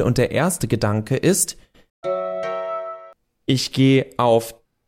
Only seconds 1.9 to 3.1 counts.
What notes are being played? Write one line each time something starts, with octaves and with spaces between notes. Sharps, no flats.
F#3 E5
A#4 C#5 G5